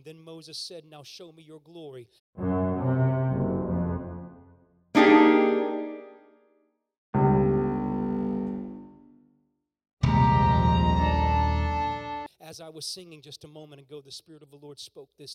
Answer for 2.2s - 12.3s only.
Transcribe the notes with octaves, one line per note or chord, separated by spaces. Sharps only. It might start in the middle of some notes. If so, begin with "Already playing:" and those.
F#2
C3
F#1
F2
A#3 D4 D#4 G4 G#4
G1 C#2 G3
D#1 A#1 F2 C3 G#3 G4 A#5
D4 A4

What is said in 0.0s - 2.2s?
Then Moses said, Now show me your glory.